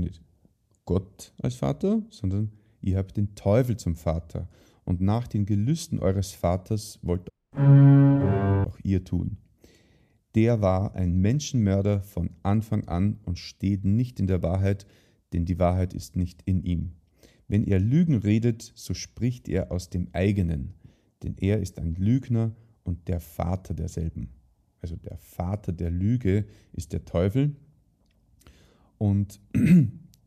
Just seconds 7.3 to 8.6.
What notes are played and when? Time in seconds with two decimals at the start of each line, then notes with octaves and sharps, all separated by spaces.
7.53 C#3
8.18 G2